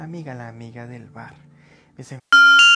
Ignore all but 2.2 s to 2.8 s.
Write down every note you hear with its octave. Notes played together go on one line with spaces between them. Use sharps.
F6
F7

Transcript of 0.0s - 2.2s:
amiga? La amiga del bar. Me dicen,